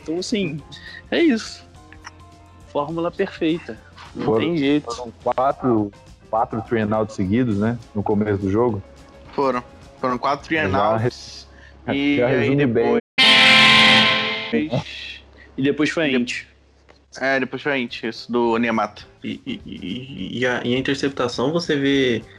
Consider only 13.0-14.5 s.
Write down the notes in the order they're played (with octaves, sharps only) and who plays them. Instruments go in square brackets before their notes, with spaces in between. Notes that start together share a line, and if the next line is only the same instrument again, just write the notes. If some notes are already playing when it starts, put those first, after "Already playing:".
[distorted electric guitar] A3 C4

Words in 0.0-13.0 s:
Então, assim, é isso. Fórmula perfeita. Não Foram- tem jeito. Foram quatro, quatro three and outs seguidos, né? No começo do jogo. Foram. Foram quatro three E já aí resume bem,